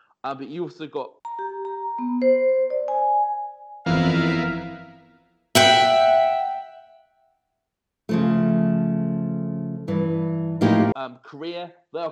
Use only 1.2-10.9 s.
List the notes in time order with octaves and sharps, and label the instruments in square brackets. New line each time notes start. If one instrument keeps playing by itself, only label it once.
[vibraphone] A#5
G4
A#5
B3
C5
D5
G#5
[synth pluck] G1 E3 [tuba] F2 [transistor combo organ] B3 E4 A#4 [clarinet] F5
[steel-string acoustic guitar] E5 F#5 G5
C#3 F3 A3
G2 E3
A2 F3 A#3 D#4 G4